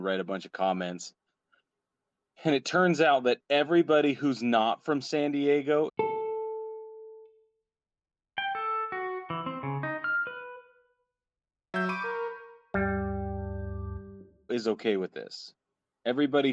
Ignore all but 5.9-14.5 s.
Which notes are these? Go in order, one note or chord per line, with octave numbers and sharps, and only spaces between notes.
A4
G5
A4
F#4
E3
C4
C#3
D#4
F6
B4
F#3 E5 G6
B5 C#6 D6 D#7
A#4
D2 G2 G3